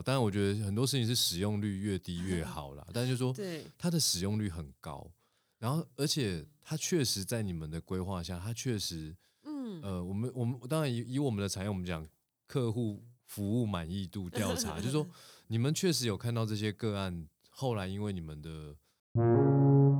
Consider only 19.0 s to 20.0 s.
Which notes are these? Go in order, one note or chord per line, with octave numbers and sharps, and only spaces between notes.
A#2
C#3